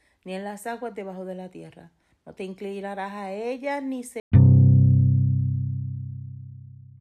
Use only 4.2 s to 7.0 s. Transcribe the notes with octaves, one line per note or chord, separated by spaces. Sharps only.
G2 C3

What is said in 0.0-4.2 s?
ni en las aguas debajo de la tierra. No te inclinarás a ellas ni,